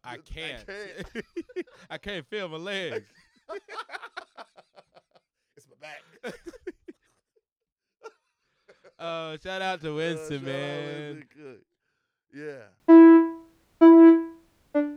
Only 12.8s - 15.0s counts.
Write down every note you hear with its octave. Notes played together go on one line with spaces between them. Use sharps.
E4
E4
D4